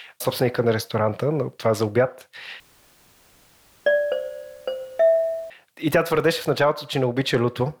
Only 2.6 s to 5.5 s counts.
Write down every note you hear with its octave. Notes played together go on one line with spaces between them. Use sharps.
D5
C5
C5
E5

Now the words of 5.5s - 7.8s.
И тя твърдеше в началото, че не обича люто.